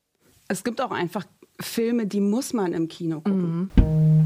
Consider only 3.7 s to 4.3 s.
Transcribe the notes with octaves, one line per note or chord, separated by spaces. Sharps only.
D#3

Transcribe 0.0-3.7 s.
Es gibt auch einfach Filme, die muss man im Kino gucken, mhm.